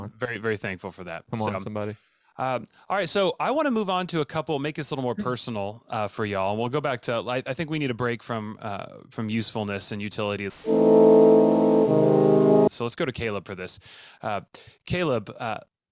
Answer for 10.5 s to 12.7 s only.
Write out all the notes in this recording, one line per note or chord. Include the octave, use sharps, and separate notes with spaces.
E3 A3 C4 D#4 A4
C3 D#3 G#3